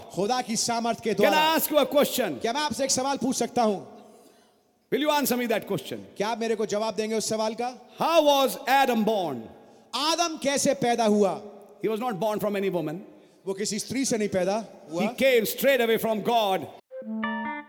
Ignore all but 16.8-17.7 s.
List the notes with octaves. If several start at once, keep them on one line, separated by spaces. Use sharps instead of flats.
C5
A3
D5 A#5
D4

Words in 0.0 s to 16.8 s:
खुदा की सामर्थ्य के द्वारा। क्वेश्चन क्या मैं आपसे एक सवाल पूछ सकता हूँ? Will you answer me that question क्या आप मेरे को जवाब देंगे उस सवाल का? हाउ वॉज़ एडम बॉर्न आदम कैसे पैदा हुआ? He was not born from any woman वो किसी स्त्री से नहीं पैदा हुआ। Came straight away from God